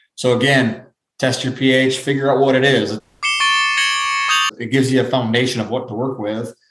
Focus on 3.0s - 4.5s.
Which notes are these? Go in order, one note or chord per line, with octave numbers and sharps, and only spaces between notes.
D6 C7 C#7 E7 G7
C#6 A6 D7 G7
G#6 A#6 C#7 E7 F#7 G7
C#6 D#6 G6 G#6 F7 F#7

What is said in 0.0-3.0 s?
So again, test your pH, figure out what it is.